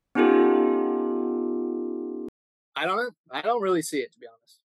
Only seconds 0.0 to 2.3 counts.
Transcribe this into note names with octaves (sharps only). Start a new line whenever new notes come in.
B3 C#4 D#4 F4 G4 A4